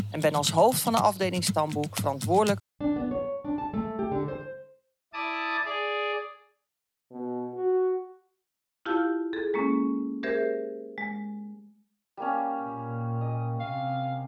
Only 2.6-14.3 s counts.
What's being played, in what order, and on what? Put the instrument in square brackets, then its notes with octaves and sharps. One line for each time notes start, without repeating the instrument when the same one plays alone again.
[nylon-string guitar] D4
B3
C#5
D4
A5
A3
G4
D3
C5
[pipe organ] E4 D5 A5 D6 D#6
G#4 D5
[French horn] B2
F#4
[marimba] E4 F4 G4 F5 A5
G#4 A4
G#3 A#3 C#4
G4 G#4 A#4 C5 E5
G#3
[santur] G3 A#3 C#4
[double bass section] A#2
[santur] D#5
[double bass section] C3 [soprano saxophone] F5